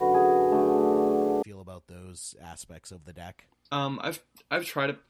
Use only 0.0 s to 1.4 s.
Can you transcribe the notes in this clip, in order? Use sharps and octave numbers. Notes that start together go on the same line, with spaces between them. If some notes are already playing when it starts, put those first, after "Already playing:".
Already playing: F#2 D3 F#4 B4
G#4
D3 A3 D4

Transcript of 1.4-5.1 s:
feel about those aspects of the deck? Um, I've I've tried.